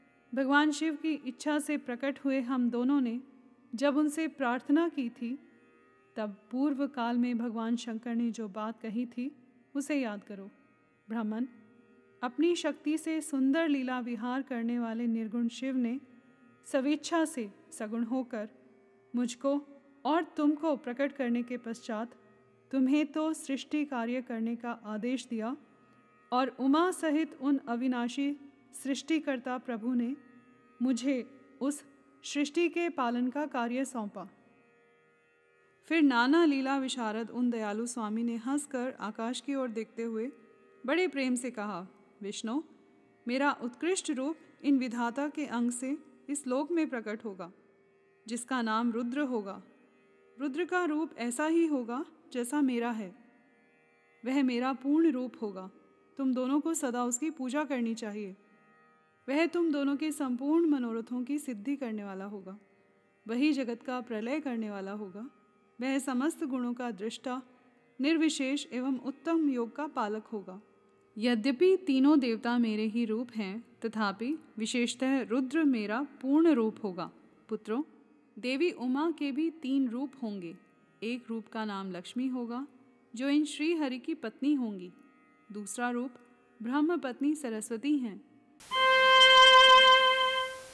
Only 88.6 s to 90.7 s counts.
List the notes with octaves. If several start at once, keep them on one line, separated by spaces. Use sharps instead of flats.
C5 C6